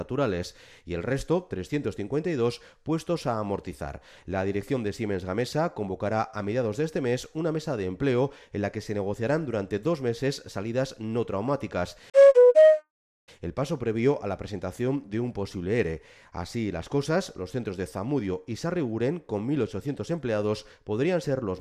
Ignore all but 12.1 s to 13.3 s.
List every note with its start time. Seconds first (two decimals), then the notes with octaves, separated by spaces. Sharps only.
12.15 C#5
12.35 B4
12.55 D#5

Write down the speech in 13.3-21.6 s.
El paso previo a la presentación de un posible ERE. Así las cosas, los centros de Zamudio y Sarriguren, con 1.800 empleados, podrían ser los